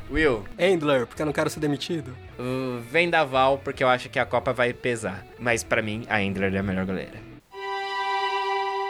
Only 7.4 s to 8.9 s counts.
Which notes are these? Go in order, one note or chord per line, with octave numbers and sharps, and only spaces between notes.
G4 B5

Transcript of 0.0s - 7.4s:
Will. Endler, porque eu não quero ser demitido. O Vendaval, porque eu acho que a Copa vai pesar. Mas pra mim, a Endler é a melhor goleira.